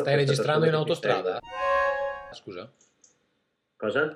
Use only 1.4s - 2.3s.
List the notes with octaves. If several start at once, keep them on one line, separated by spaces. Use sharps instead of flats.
C5 C#5 F#5 G#5 A#5